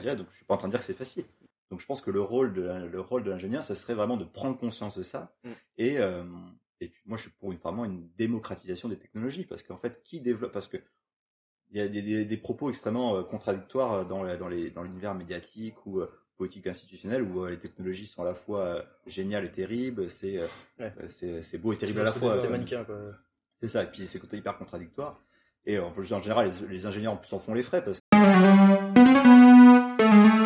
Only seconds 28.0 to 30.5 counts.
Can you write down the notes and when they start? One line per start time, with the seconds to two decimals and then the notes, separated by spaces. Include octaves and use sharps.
28.12 G#3
28.24 G3
28.34 F#3
28.44 G3
28.96 B3
29.06 C4
29.15 C#4
29.25 B3
29.99 A3
30.11 G#3
30.24 A3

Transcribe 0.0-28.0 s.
virer. Donc, je suis pas en train de dire que c'est facile. Donc, je pense que le rôle de le rôle de l'ingénieur, ça serait vraiment de prendre conscience de ça. Mm. Et euh, et puis, moi, je suis pour une, vraiment une démocratisation des technologies parce qu'en fait, qui développe Parce que il y a des, des, des propos extrêmement euh, contradictoires dans, la- dans les dans l'univers médiatique ou euh, politique institutionnelle où euh, les technologies sont à la fois euh, géniales et terribles, c'est euh, Ouais. euh, c'est c'est beau et terrible à la fois. C'est Euh, manichéen, quoi. C'est ça, et puis c'est hyper contradictoire. Et euh, en en général, les, les ingénieurs en plus en font les frais parce